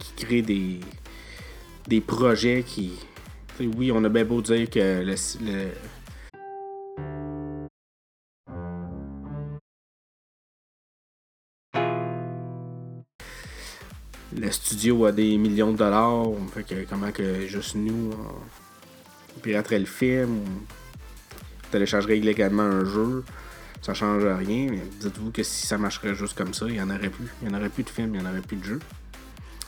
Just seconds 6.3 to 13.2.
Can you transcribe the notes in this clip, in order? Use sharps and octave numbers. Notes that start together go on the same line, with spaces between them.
G4
D2
F2
C#2
D3
B2 E3 F4 G#4